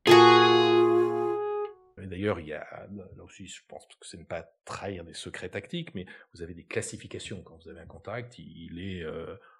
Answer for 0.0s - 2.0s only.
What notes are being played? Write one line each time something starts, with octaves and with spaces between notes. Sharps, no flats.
A#2 F4 F#4 G#4 A4 G#5 A5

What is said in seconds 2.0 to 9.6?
D'ailleurs, il y a là aussi, je pense que ce n'est pas trahir des secrets tactiques, mais vous avez des classifications quand vous avez un contact. Il est euh,